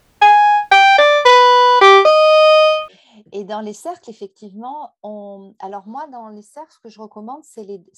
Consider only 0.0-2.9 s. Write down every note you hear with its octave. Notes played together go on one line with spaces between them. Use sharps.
G#5
G5
D5
B4
G4
D#5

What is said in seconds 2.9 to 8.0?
Et dans les cercles, effectivement, on... alors moi, dans les cercles, ce que je recommande, c'est les...